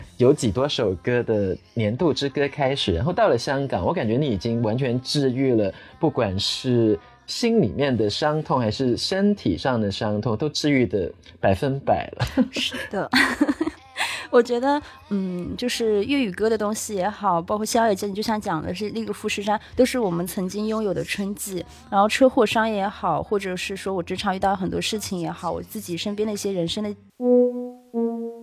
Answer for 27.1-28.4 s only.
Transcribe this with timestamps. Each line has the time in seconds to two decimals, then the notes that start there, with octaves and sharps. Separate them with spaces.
27.21 B3
27.95 A#3